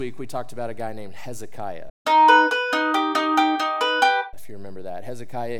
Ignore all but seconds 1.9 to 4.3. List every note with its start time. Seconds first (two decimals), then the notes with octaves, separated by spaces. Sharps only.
2.07 D#4
2.28 B4
2.51 B4
2.73 D#4
2.94 G4
3.15 D#4
3.37 G4
3.60 D#4
3.81 B4
4.02 G4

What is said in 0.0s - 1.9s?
week we talked about a guy named Hezekiah,